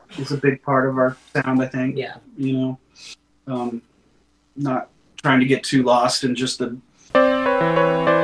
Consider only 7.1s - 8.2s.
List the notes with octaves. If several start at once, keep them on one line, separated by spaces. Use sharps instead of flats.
C4 C5 D5
B4 C#5
E3
B4 C#5
E3 C5 D5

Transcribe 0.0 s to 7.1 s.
is a big part of our sound. I think. yeah, You know, um, not trying to get too lost in just the